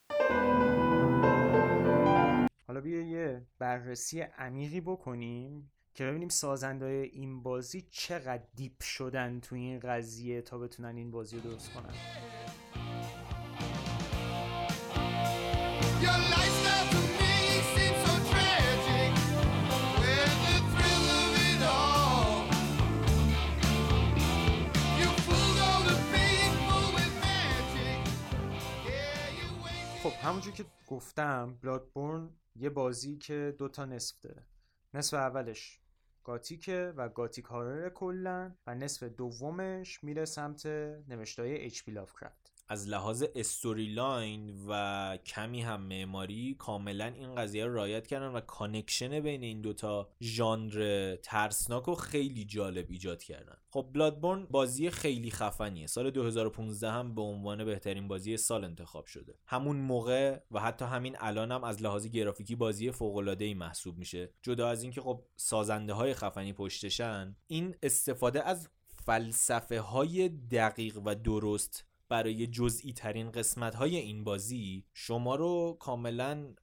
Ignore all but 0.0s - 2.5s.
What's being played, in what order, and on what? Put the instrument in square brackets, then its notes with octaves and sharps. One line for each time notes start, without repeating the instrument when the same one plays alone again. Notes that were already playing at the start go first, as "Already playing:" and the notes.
[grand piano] D5
C5
E1 B4
D2
B4
E3
B4
C3
G1 A4 C5
F2
A4 C5
F3
B4 D5
D3
G5
B1 D5 F5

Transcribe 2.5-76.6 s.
حالا بیا یه بررسی عمیقی بکنیم که ببینیم سازنده این بازی چقدر deep شدن توی این قضیه تا بتونن این بازی رو درست کنن. خب همونجور که گفتم Bloodborne یه بازی که دوتا نصف داره. نصف اولش گاتیکه و gothic horror کلا و نصف دومش میره سمت نوشته های H.P. Lovecraft از لحاظ storyline و کمی هم معماری کاملا این قضیه رو right کردن و connection بین این دوتا ژانر ترسناک رو خیلی جالب ایجاد کردن. خب Bloodborne بازی خیلی خفنیه. سال 2015 هم به عنوان بهترین بازی سال انتخاب شده. همون موقع و حتی همین الان هم از لحاظ گرافیکی بازی فوق العاده ای محسوب میشه. جدا از اینکه خب سازنده های خفنی پشتشن این استفاده از فلسفه های دقیق و درست برای جزئی ترین قسمت های این بازی شما رو کاملا